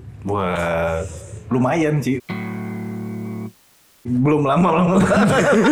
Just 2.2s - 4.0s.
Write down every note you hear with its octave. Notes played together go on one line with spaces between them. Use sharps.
A2 F#3